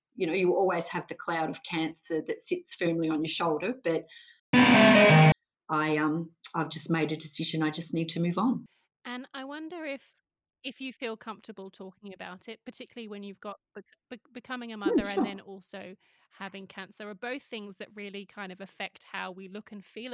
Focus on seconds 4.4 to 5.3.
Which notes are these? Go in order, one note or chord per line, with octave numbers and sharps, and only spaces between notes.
A2 B3
G#3 E5
G#4 D#5
D#3